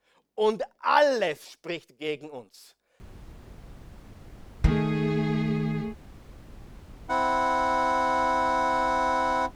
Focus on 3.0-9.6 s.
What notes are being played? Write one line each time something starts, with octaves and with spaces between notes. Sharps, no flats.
D#3 A3 G#4
C4 E4 F#5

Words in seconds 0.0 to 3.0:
Und alles spricht gegen uns.